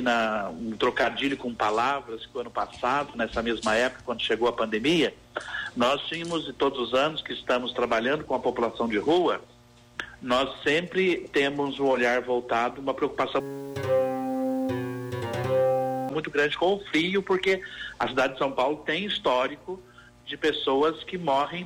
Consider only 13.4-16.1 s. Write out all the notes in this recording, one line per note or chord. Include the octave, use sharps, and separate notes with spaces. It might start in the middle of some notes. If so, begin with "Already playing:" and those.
Already playing: C#3
C#3
C3
B2
B2
A#2
B2
C3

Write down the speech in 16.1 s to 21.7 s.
muito grande com o frio, porque a cidade de São Paulo tem histórico de pessoas que morrem